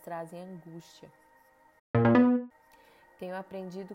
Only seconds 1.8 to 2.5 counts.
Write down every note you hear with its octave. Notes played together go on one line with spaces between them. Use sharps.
A#2
A#2
B3